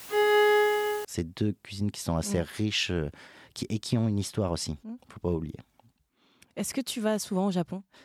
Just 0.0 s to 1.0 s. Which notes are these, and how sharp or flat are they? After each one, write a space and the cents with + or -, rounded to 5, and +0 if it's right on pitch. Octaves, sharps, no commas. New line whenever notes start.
G#4 +15